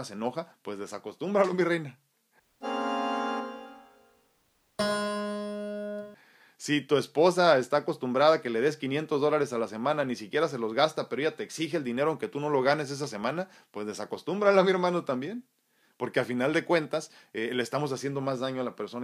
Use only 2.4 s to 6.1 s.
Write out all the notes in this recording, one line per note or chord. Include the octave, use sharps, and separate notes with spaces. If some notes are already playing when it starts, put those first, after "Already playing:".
A#3 C4 C#4 G#4 F5 F6
G#3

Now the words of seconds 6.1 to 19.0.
Si tu esposa está acostumbrada a que le des 500 dólares a la semana, ni siquiera se los gasta, pero ella te exige el dinero aunque tú no lo ganes esa semana, pues desacostúmbrala, mi hermano, también porque a final de cuentas eh, le estamos haciendo más daño a la persona.